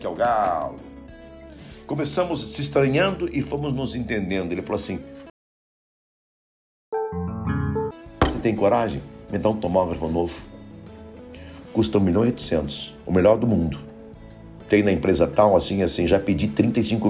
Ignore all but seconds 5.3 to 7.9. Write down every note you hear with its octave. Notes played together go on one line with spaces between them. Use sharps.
A4 G5
F2
A1 A2
E2 G#2 C#3
A4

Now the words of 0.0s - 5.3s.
é o Galo. Começamos se estranhando e fomos nos entendendo. Ele falou assim: